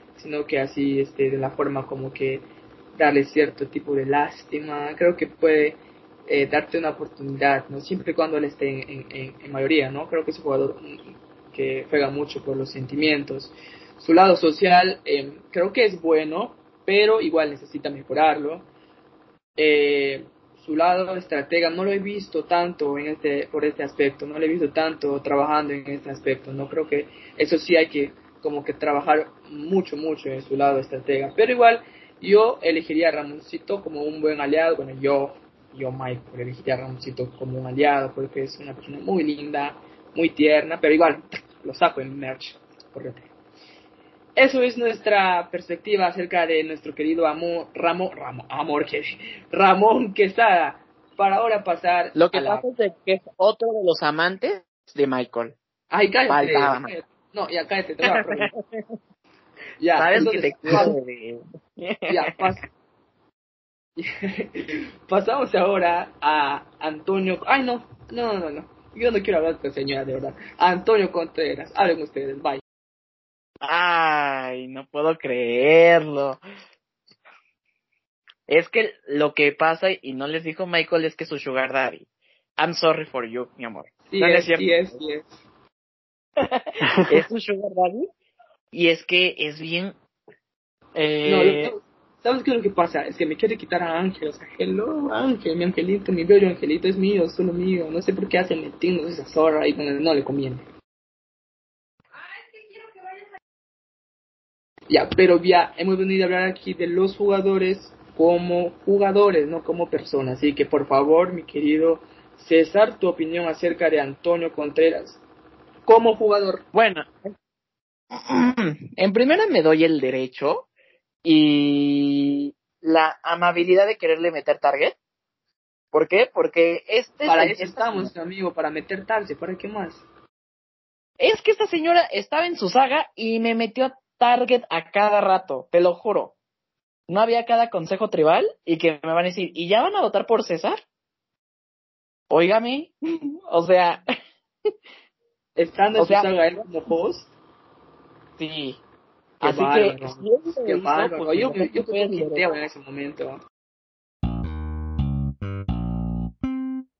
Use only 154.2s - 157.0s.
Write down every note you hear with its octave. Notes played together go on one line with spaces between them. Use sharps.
A#1
D#2
C#2
G2
A#1
C4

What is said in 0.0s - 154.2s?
sino que así este, de la forma como que darle cierto tipo de lástima, creo que puede eh, darte una oportunidad, ¿no? siempre y cuando él esté en, en, mayoría, ¿no? Creo que es un jugador mm, que juega mucho por los sentimientos. Su lado social creo que es bueno, pero igual necesita mejorarlo. Eh, su lado estratega no lo he visto tanto en este por este aspecto, no lo he visto tanto trabajando en este aspecto. No creo que eso sí hay que como que trabajar mucho mucho en su lado estratega, pero igual yo elegiría a Ramoncito como un buen aliado. Bueno, yo yo Michael elegiría a Ramoncito como un aliado porque es una persona muy linda, muy tierna, pero igual lo saco en merch porque eso es nuestra perspectiva acerca de nuestro querido amor, Ramón, Ramón, amor, que, Ramón Quesada. Para ahora pasar. Lo que pasa es que es otro de los amantes de Michael. Ay, cállate. Faltaba. No, ya cállate, te voy a. Ya, ¿Sabes que te bebé? Ya, pas- pasamos ahora a Antonio. Ay, no, no, no, no. Yo no quiero hablar con señora, de verdad. Antonio Contreras. Hablen ustedes, bye. Ay, no puedo creerlo. Es que lo que pasa, y no les dijo Michael, es que su sugar daddy. I'm sorry for you, mi amor. Sí, No, es sí, es, sí, es. es su sugar daddy. Y es que es bien... Eh, No, ¿sabes qué es lo que pasa? Es que me quiere quitar a Ángel. O sea, hello, Ángel, mi angelito, mi bello angelito es mío, solo mío. No sé por qué hacen metiendo esa zorra ahí donde no le conviene. Ya, pero ya hemos venido a hablar aquí de los jugadores como jugadores, no como personas. Así que por favor, mi querido César, tu opinión acerca de Antonio Contreras como jugador. Bueno, en primera me doy el derecho y la amabilidad de quererle meter target. ¿Por qué? Porque este Para eso esta- estamos, amigo, para meter tarde, ¿para qué más? Es que esta señora estaba en su saga y me metió target a cada rato, te lo juro. No había cada consejo tribal y que me van a decir, ¿y ya van a votar por César? Óigame, o sea, Estando O en su sea- saga él como host, sí. Qué Así bárbaro. que, si qué hizo, bárbaro. pues, yo, yo, yo en ese momento.